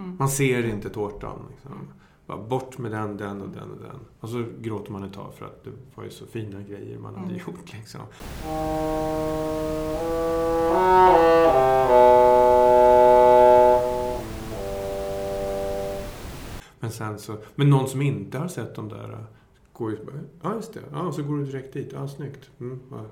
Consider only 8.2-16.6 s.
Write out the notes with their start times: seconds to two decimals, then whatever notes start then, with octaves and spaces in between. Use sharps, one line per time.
8.42 D#3
9.95 E3
10.71 F#3
11.10 E3
11.47 C3
11.85 B2
13.75 B2
14.13 A2
14.52 G2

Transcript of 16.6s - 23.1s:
Men sen så... Men någon som inte har sett de där... äh, Går ju ja just det. Ja, så går du direkt dit. Ja, snyggt. Mm, ja.